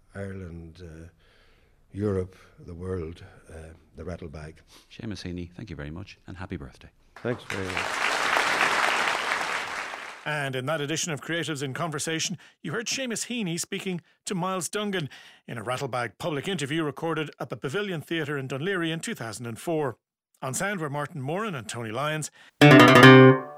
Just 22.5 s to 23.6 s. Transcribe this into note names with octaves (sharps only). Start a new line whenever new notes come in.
D3
C3
B2
C3
B2
C3